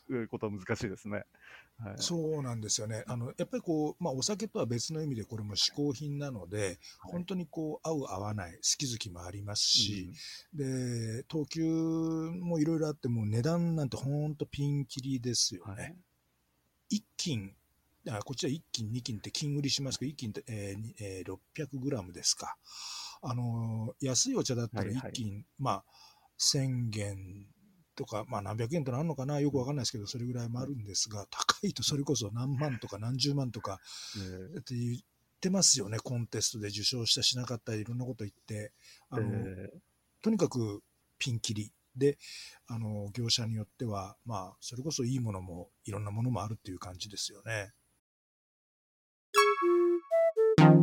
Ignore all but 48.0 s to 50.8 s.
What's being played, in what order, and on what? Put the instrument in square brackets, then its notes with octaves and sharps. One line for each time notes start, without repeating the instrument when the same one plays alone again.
[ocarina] G#4 [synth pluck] C#6 E6 G#6
[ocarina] F4
E5
A4
[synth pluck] D#3 F3 [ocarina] C#4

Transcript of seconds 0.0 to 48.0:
ことは難しいですね。はい、そうなんですよね。あの、やっぱりこう、まあ、お酒とは別の意味でこれも嗜好品なので、はい本当にこう、合う合わない、好き好きもありますしうん、で、等級もいろいろあって、もう値段なんてほんとピンキリですよはいね。一斤、あこっちは一斤、二斤って金売りしますけど、一斤って、えーにえー600グラムですか。あのー、安いお茶だったらはいはい。一斤、まあ、1000元 とか、まあ何百円となるのかな？よくわかんないですけど、それぐらいもあるんですが、高いとそれこそ何万とか何十万とかえって言ってますよね、コンテストで受賞したしなかったりいろんなこと言って、あの、えとにかくピンキリ。で、あの、業者によっては、まあ、それこそいいものもいろんなものもあるっていう感じですよね。